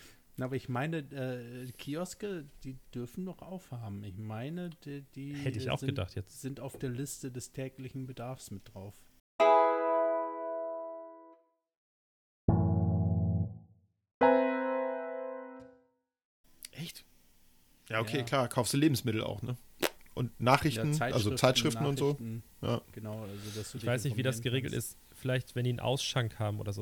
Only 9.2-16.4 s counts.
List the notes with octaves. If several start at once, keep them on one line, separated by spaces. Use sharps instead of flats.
E4 G#4 B4
F#2 A2 E3
C4 B4 C5 E5 G#5 A#5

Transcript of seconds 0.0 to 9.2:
Na, aber ich meine, äh, Kioske, die dürfen noch aufhaben. Ich meine, die, die Hätte ich auch sind, gedacht jetzt. sind auf der Liste des täglichen Bedarfs mit drauf.